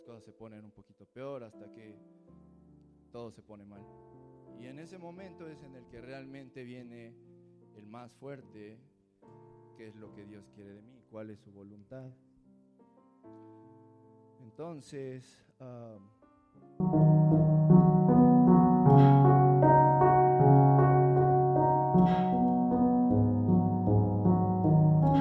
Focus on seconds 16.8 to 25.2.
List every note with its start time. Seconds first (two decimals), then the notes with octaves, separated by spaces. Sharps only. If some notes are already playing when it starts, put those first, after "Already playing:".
Already playing: D#3 F#3
16.93 D#3
17.31 D#3
17.70 F#3
18.08 B3
18.47 F#3
18.86 C#3
19.25 F#4
19.62 D#4
20.01 F#4
20.40 C#3
20.78 F#4
21.16 F#4
21.56 D#4
21.94 F#3
22.32 B3
22.71 B3
23.10 G#2
23.48 F#3
23.87 G#2
24.25 F#3
24.64 D#3
25.02 C#4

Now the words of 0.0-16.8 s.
cosas se ponen un poquito peor hasta que todo se pone mal. Y en ese momento es en el que realmente viene el más fuerte, qué es lo que Dios quiere de mí, cuál es su voluntad. Entonces,